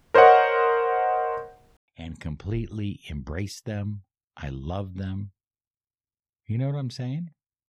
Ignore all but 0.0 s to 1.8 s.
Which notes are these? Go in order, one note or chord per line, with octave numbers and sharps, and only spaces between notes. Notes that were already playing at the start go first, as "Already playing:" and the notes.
A#4 C5 C#5 D#5 F#5